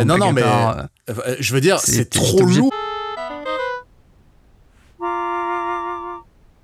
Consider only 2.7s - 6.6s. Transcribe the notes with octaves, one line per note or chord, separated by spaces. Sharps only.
G#4 A4
B3 E5
D4
D#4 C5
B4
F4 A#5 D6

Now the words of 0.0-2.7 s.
hein, non, non, mais euh, je veux dire, c'est trop de lourd.